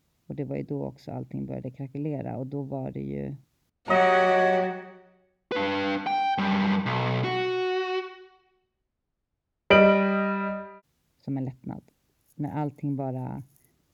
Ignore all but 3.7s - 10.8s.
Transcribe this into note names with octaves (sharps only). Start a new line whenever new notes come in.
F#3 F#4 G4 C#5 D#5 F#5 A#5
D4 B4
G5
F#2 G3
B1
F#4
G3 D#5 D7 F#7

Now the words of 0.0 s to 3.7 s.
Och det var ju då också allting började krackelera och då var det ju